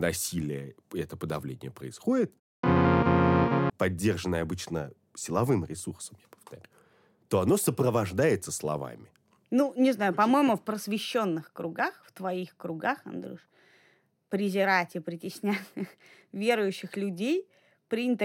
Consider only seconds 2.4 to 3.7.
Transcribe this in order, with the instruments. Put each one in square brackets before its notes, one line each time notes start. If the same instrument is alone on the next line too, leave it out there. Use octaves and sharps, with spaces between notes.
[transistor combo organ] F2 C#3 F3 B3
B3
A#3
F2 C#3 F3
C#3 F3